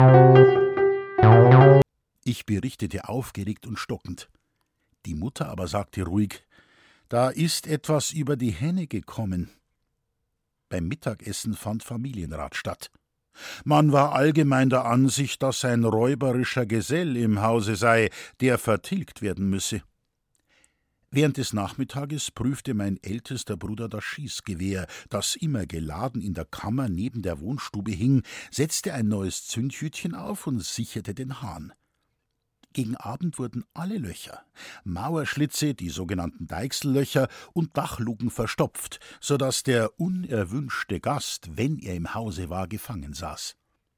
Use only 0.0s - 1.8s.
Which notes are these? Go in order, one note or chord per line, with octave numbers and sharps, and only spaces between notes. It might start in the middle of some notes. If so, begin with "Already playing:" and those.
Already playing: C3
G4
F#4
G4
F#4
G4
G4
A2 F#4
A#2 G4
B2 F#4
C3
C#3 G4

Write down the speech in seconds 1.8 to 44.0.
Ich berichtete aufgeregt und stockend. Die Mutter aber sagte ruhig da ist etwas über die Henne gekommen. Beim Mittagessen fand Familienrat statt. Man war allgemein der Ansicht, dass ein räuberischer Gesell im Hause sei, der vertilgt werden müsse. Während des Nachmittages prüfte mein ältester Bruder das Schießgewehr, das immer geladen in der Kammer neben der Wohnstube hing, setzte ein neues Zündhütchen auf und sicherte den Hahn. Gegen Abend wurden alle Löcher, Mauerschlitze, die sogenannten Deichsellöcher und Dachluken verstopft, so dass der unerwünschte Gast, wenn er im Hause war, gefangen saß.